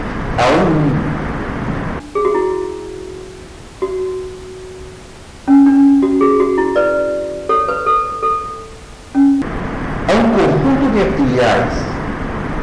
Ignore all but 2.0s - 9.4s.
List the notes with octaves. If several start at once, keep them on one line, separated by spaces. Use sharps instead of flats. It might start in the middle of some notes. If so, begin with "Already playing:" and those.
Already playing: D4
G#4
F#4
E4
F#4
C#4
D4
F#4
G#4
F#4
E4
B4 D5
A4 C#5
B4
A4
A4
C#4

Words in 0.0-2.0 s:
a un,